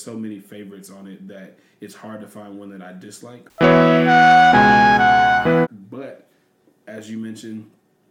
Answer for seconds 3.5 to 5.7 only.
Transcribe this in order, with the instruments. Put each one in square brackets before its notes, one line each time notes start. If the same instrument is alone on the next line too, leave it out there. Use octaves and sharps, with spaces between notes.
[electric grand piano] E3 B3 F#4 C#5 [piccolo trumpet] E5
[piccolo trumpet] F#5
[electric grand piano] C#2 B2 G#3 [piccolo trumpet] G#5
[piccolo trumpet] F#5
[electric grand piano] E3 B3 E4 B4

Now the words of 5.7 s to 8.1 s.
But as you mentioned,